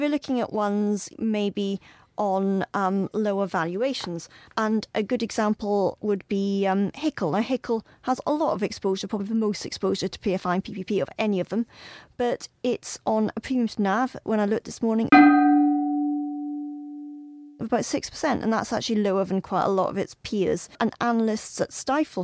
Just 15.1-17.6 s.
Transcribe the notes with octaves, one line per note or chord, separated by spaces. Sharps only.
D4 F#5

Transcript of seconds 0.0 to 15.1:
we're looking at ones maybe on um, lower valuations. And a good example would be um, HICL. Now, HICL has a lot of exposure, probably the most exposure to PFI and PPP of any of them, but it's on a premium to NAV when I looked this morning